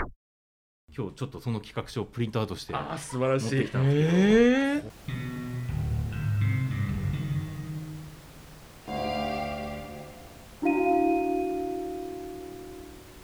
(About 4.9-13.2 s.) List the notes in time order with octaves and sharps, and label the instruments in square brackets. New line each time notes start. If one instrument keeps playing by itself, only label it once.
[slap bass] B2
D1
G#2
C3
G2
F#1
D#3
[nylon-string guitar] D2 [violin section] G4 F5
[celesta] D4 E4 F#4 F5 D#7